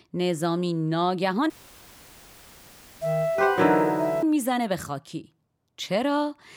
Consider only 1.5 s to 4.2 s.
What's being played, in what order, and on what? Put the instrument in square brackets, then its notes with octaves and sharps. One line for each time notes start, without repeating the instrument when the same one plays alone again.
[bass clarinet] D#3 [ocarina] E5
[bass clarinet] G4 [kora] B4 C5 F#5
[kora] D3 E3 F#3 [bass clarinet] D#4 [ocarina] A#4
[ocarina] E5